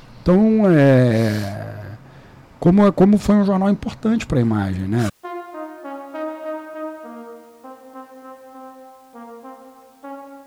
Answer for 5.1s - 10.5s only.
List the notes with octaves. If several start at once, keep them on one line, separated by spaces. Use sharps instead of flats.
F4
D#4
C#4
D#4
D#4
D#4
A#3
C4
C4
C4
C4
A#3
C4
C#4